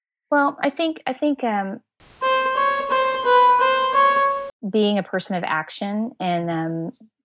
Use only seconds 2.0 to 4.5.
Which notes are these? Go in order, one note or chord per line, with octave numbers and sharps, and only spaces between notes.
C5
C#5
C5
B4
C5
C#5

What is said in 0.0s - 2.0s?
Well i think i think um,